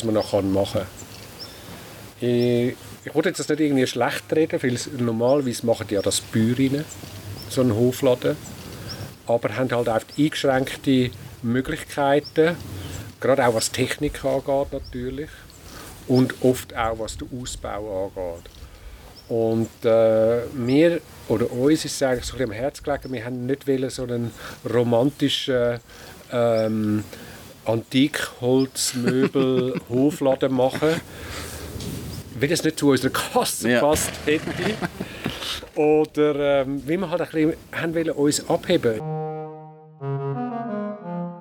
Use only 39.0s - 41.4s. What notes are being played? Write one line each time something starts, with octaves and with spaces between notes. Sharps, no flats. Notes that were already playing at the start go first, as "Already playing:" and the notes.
Already playing: D#3
C#3
C#3
B3
A#3
G#3
F3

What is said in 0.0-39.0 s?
man noch machen kann. Ich ich wollte jetzt das nicht irgendwie schlecht reden, weil normalerweise machen die ja das Bäuerinnen, so einen Hofladen, aber haben halt auch eingeschränkte Möglichkeiten, gerade auch was Technik angeht natürlich und oft auch was den Ausbau angeht. Und äh, wir, oder uns ist es eigentlich so ein bisschen am Herz gelegen, wir haben nicht wollen, so einen romantischen ähm, Antikholzmöbel Hofladen machen, weil es nicht zu unserer Kasse ja. passt hätte. Oder ähm, wie wir halt ein bisschen haben wollen, uns abheben.